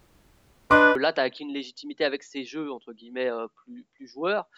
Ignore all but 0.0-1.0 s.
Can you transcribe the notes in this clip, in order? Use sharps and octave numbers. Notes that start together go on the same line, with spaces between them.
D4 B4 D#5 C6 D6